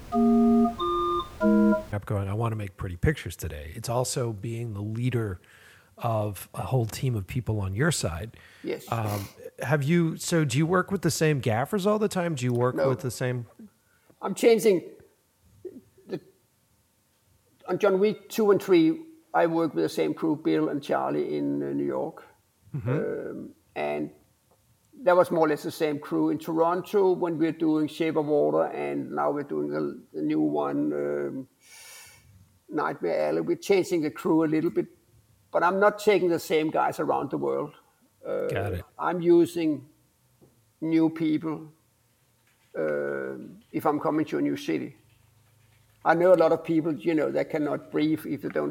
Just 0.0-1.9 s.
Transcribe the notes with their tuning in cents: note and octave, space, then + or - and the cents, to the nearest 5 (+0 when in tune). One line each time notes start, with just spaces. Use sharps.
A#3 +0 G#4 -25
F4 +0 D6 +45
G#3 +15 E4 +0 A#4 +0